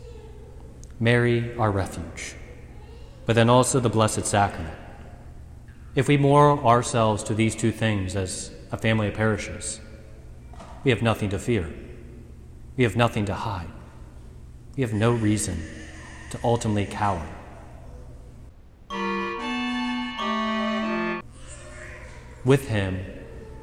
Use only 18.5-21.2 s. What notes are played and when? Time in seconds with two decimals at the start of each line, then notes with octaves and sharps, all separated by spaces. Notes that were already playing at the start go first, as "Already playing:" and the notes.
18.90 G3 F4 G4 A#4 B5 C#6
19.38 B3 D#4 D5 A5
20.18 A3 G4 D#5 A#5 C#6 D6
20.82 F3 F4 A5